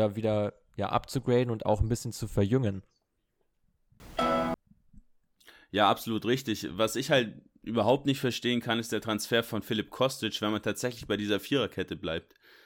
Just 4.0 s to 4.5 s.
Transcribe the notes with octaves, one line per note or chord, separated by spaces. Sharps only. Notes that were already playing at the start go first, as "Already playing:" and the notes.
F#2 E3 B3 E5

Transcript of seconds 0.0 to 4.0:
da wieder ja, abzugraden und auch ein bisschen zu verjüngen.